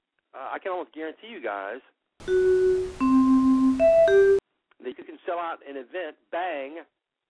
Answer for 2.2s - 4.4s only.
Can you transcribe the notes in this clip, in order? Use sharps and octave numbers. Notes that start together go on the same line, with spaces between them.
F#4
C4
E5
G4